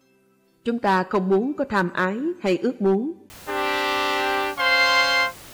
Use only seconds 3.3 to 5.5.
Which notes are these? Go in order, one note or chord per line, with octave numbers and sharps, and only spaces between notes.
C4 D4 G4
C#4 C5 F5 C6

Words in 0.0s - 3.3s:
Chúng ta không muốn có tham ái hay ước muốn,